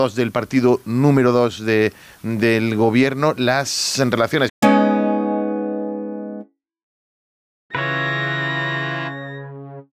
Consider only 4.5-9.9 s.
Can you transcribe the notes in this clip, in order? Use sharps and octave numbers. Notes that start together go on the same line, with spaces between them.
G#3 B3 C#4 D#4
C#3 E3 E4 F4 B4 C#5 A#6